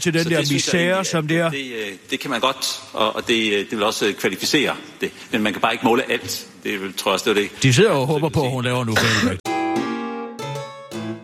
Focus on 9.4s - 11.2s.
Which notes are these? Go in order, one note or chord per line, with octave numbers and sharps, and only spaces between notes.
G2 E4 F#4 G#4 G5
A#3 C#4 G4 A#4 C5
C#3 A4
C#5
F2 A2 E3